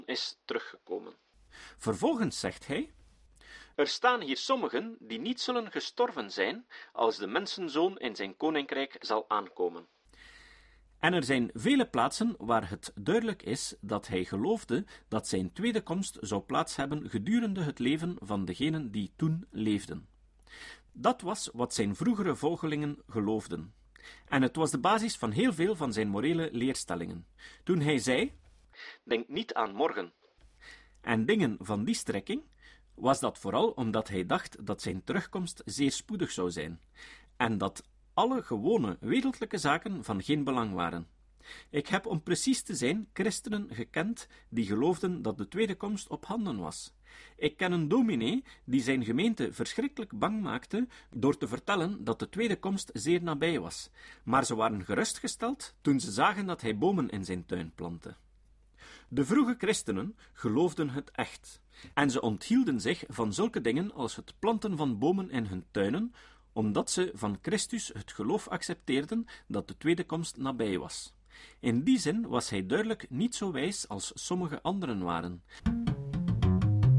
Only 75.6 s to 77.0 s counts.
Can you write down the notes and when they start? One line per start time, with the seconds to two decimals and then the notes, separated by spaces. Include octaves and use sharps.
75.66 A#3
75.87 C#3
76.13 F3
76.28 A1
76.42 F#2
76.62 G#2
76.83 C3